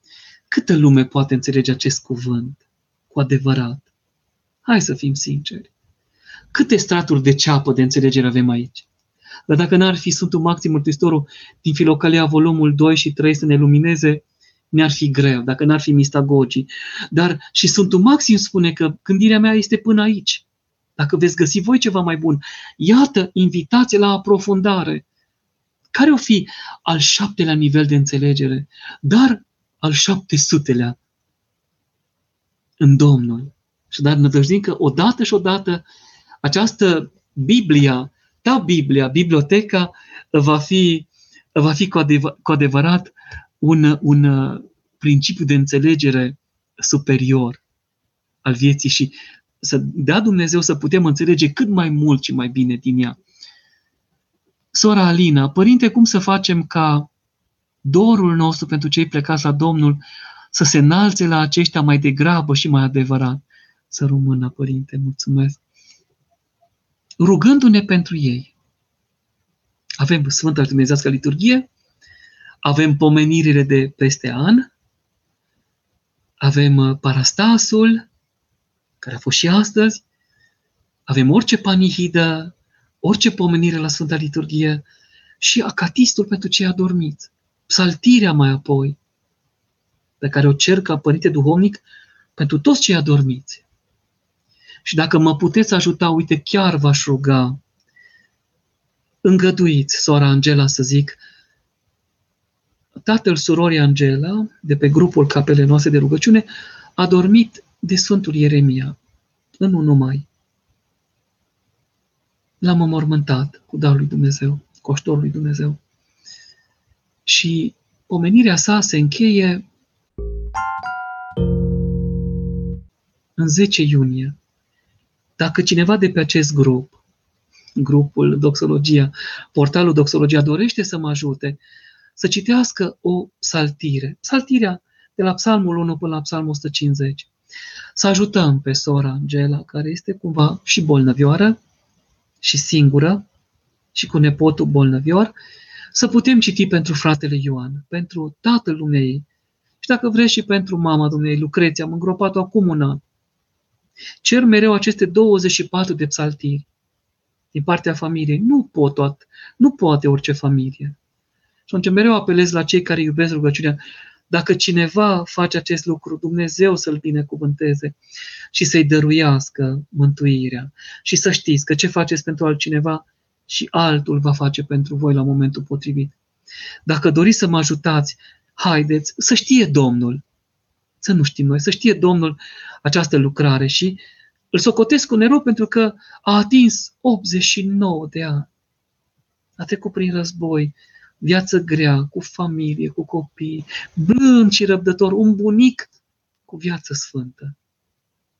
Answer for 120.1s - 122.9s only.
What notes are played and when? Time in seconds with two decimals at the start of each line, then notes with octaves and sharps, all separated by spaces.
120.18 A1
120.55 G5 A5 C6 F6
120.83 F#5 B5 F6
121.37 B1 F2 C3 F3 A#4